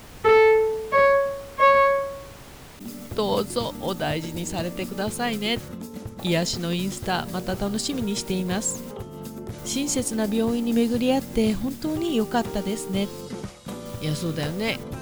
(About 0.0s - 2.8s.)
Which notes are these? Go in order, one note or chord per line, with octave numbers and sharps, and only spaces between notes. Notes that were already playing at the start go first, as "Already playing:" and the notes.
A4
C#5
C#5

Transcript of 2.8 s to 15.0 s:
どうぞお大事にされてくださいね。癒しのインスタまた楽しみにしています。親切な病院に巡り合って本当に良かったですね。いやそうだよね。